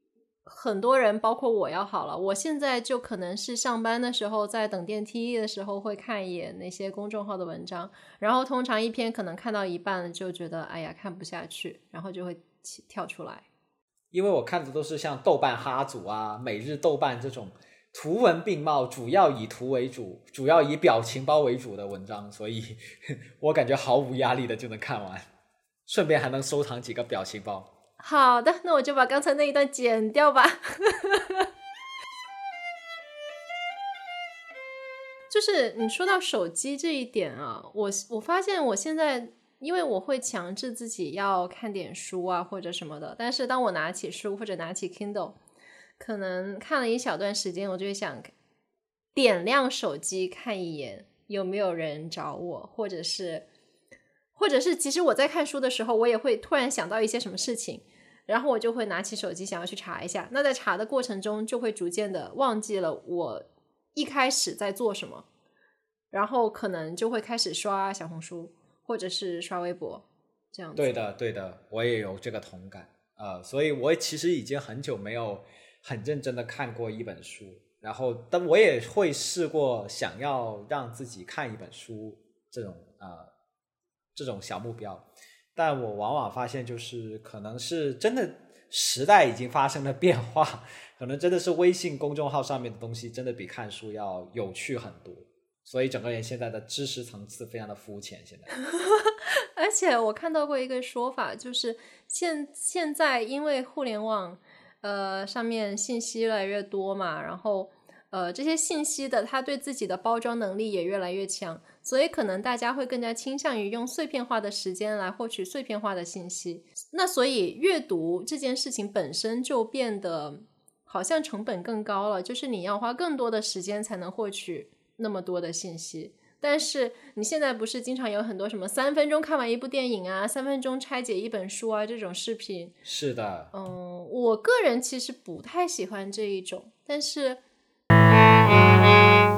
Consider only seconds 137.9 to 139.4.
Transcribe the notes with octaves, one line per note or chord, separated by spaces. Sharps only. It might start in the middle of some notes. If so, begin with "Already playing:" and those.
Already playing: A2 E3
A3
G#2 F#3 G#3
G#3